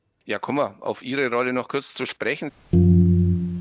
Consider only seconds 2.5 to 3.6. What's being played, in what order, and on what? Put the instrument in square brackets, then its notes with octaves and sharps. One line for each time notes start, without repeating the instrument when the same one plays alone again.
[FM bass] F#2 [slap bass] F3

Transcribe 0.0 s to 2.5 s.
Ja, kommen wir auf Ihre Rolle noch kurz zu sprechen.